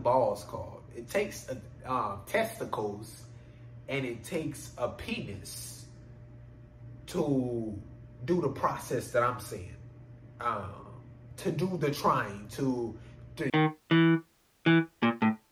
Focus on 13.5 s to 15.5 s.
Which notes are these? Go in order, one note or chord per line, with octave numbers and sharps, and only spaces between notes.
D#3
E3
E3
A#2
A2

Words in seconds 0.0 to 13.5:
balls called? It takes a, uh, testicles and it takes a penis to do the process that I'm saying. Um, to do the trying, to, to